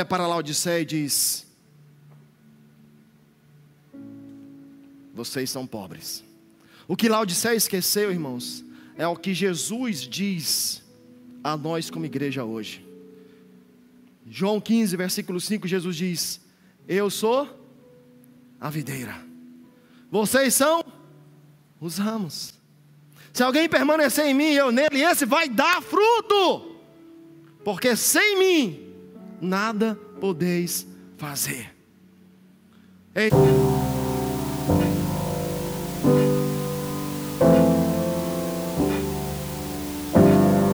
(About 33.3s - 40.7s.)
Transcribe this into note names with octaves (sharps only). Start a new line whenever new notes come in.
D2 C3 G3
G1 F2 D3
D3 G3 B3
F2 E3 A3 C4
D2 D3 G3
G1 G2 F3 C4 E4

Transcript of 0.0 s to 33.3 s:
para Laodiceia e diz: vocês são pobres. O que Laodicea esqueceu, irmãos, é o que Jesus diz a nós como igreja hoje. João 15, versículo 5, Jesus diz: Eu sou a videira, vocês são os ramos. Se alguém permanecer em mim e eu nele, esse vai dar fruto, porque sem mim nada podeis fazer. Ei,